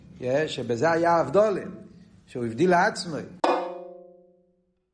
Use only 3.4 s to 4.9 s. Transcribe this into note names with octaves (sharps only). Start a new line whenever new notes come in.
F3 F#3